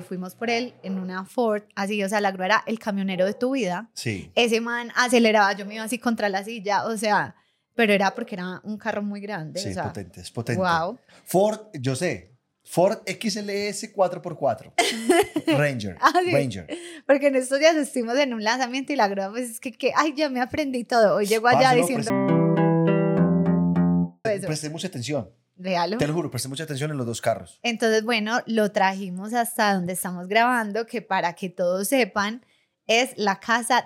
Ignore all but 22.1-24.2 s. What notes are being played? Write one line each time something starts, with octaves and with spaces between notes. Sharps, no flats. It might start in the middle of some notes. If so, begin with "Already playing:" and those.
Already playing: C3 G3
E3
E3
G3
F2
F2
F2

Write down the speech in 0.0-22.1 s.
fuimos por él en una Ford, así, o sea, la grúa era el camionero de tu vida. Sí. Ese man aceleraba, yo me iba así contra la silla, o sea, pero era porque era un carro muy grande. Sí, o sea, potente, es potente. Wow. Ford, yo sé, Ford XLS 4x4. Ranger. Ah, sí. Ranger. Porque en estos días estuvimos en un lanzamiento y la grúa, pues es que, que, ay, ya me aprendí todo. Hoy llego allá no, diciendo